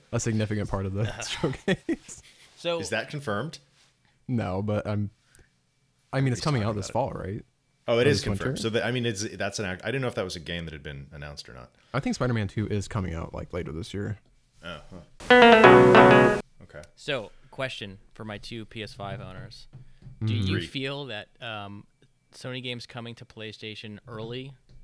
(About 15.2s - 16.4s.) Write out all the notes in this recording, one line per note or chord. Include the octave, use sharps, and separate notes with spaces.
B3
A#3
A3
C#2 B2 F#3 G#3
C#2 B2 F#3 A3
G#3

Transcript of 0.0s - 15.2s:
a significant part of the showcase. So Is that confirmed? no, but I'm. I mean, it's coming out this about fall, right? Oh, it is this winter? confirmed. So that, I mean, it's that's an act. I didn't know if that was a game that had been announced or not. I think Spider-Man 2 is coming out like later this year. Oh, huh.